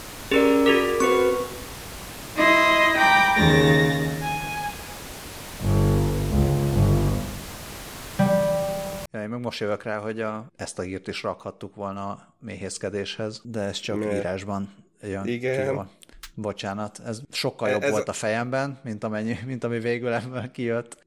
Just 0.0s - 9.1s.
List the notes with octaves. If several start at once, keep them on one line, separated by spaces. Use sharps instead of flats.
C#4 G4 G#4 A#4 D5
F#4 G#4 A#4 D6 B6
C4 F#4 B4 C#6 C#7
E4 D#5 C6
G5 A#5 B5 D6
D#2 C#3 A6 A#6
G#5
G1
C#2
G1
G3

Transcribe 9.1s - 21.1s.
Ja, én meg most jövök rá, hogy a, ezt a hírt is rakhattuk volna a méhészkedéshez, de ez csak Mert... írásban jön Igen. Ki Bocsánat, ez sokkal jobb ez volt a fejemben, mint, amennyi, mint ami végül ebből kijött.